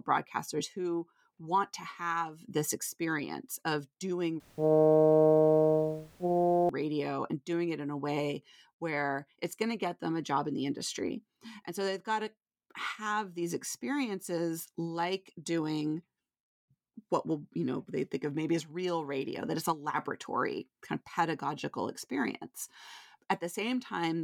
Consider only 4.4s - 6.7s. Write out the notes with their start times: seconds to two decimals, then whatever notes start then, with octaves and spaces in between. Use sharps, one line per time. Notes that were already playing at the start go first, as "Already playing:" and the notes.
4.60 D#3
6.22 F3